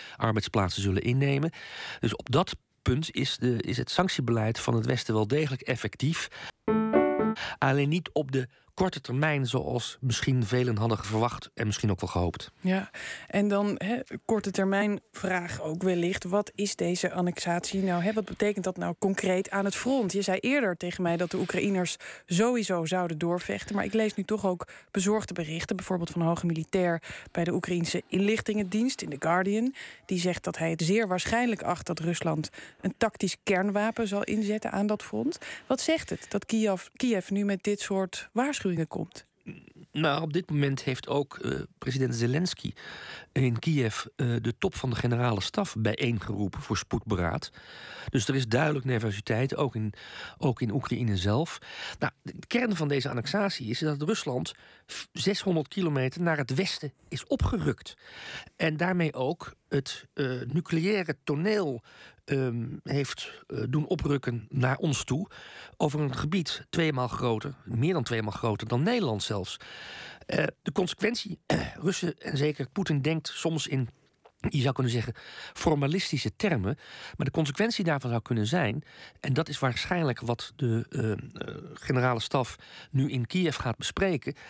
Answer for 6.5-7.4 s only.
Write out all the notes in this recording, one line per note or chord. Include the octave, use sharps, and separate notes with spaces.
A3
D4 F#4
A3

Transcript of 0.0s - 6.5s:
arbeidsplaatsen zullen innemen. Dus op dat punt is, de, is het sanctiebeleid van het Westen wel degelijk effectief.